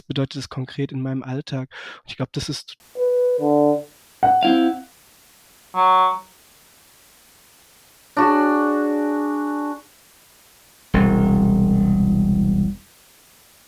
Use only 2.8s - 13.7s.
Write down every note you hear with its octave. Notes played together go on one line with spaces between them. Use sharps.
B4
D3
F#5
C4 E4 F5
F#3
D4 F#4 G#4
E1 C2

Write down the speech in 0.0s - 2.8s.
bedeutet es konkret in meinem Alltag. Und ich glaube, das ist